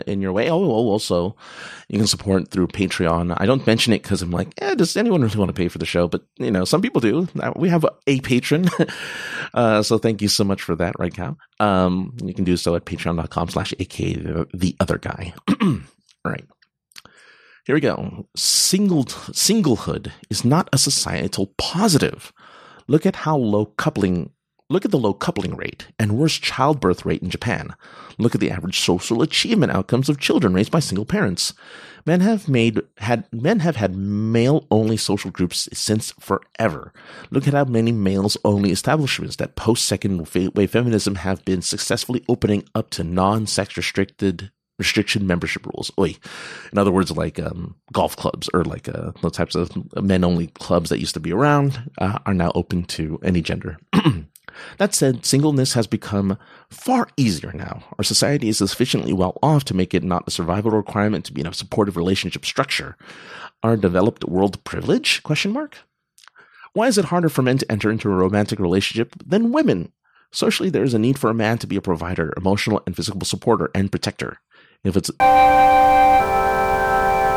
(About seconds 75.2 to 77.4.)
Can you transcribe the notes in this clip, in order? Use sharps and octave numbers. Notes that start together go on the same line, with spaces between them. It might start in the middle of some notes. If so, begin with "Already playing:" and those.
Already playing: D4 C5 G5
G3 C4 A4 E5 G5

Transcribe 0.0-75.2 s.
in your way. Oh, oh also, you can support through Patreon. I don't mention it because I'm like, eh, does anyone really want to pay for the show? But you know, some people do. We have a patron, uh, so thank you so much for that, Cow. Um, you can do so at Patreon.com/slash aka the, the other guy. All right. Here we go. Single singlehood is not a societal positive. Look at how low coupling Look at the low coupling rate and worse childbirth rate in Japan. Look at the average social achievement outcomes of children raised by single parents. Men have made had men have had male only social groups since forever. Look at how many males only establishments that post second wave feminism have been successfully opening up to non sex restricted restriction membership rules. Oi. In other words, like um, golf clubs or like uh, the types of men only clubs that used to be around uh, are now open to any gender. That said, singleness has become far easier now. Our society is sufficiently well off to make it not a survival requirement to be in a supportive relationship structure. Our developed world privilege? Question mark. Why is it harder for men to enter into a romantic relationship than women? Socially, there is a need for a man to be a provider, emotional and physical supporter, and protector. If it's